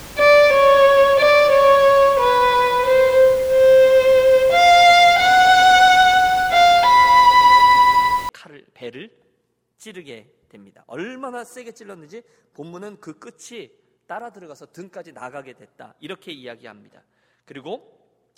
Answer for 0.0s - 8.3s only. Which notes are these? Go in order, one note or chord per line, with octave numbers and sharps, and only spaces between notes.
D5
C#5
D5
C#5
B4
C5
C5
F5
F#5
F5
B5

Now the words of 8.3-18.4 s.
칼을 배를 찌르게 됩니다. 얼마나 세게 찔렀는지 본문은 그 끝이 따라 들어가서 등까지 나가게 됐다. 이렇게 이야기합니다. 그리고